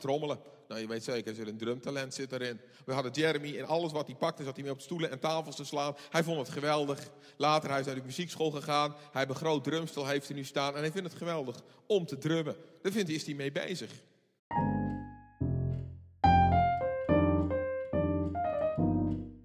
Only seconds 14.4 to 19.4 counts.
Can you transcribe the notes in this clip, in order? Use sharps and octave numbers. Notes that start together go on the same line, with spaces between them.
A#5
G1 G2 D3 G#3 C4 G#5
F1 F2 C3
F1 F2 C3 G5
F5
C5
F2 D#3 G3 D4 D5
C5
F2 D#3 G3 D4 D5
F5
D#5
D5
D#5
G1 G2 F3 A#3 D#4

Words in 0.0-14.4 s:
trommelen. Nou, je weet zeker, er zit een drumtalent zit erin. We hadden Jeremy en alles wat hij pakte, zat hij mee op stoelen en tafels te slaan. Hij vond het geweldig. Later hij is naar de muziekschool gegaan. Hij heeft een groot drumstel, heeft er nu staan en hij vindt het geweldig om te drummen. Daar vindt hij, is hij mee bezig.